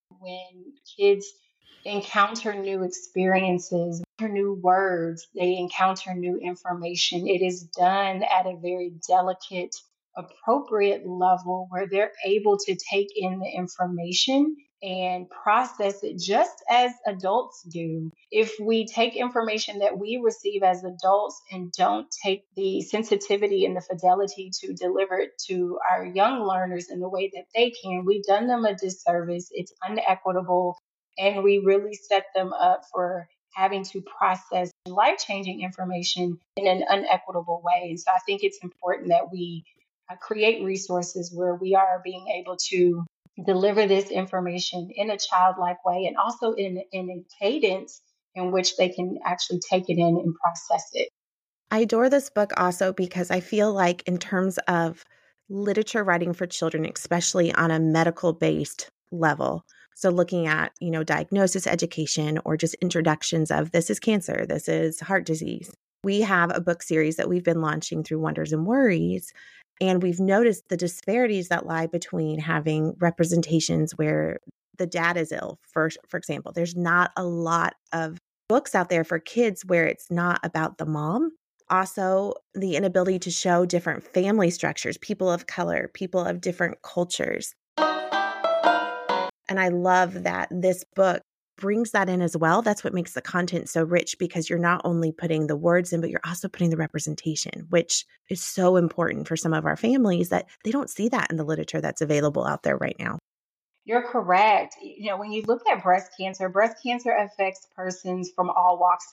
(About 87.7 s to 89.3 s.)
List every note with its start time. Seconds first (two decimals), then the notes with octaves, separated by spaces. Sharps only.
87.78 D#4 F#4 D#5
88.12 A3 E4 G4
88.44 E5
88.63 D#4 B4 F5
89.09 F#3 G#3 C#4 B4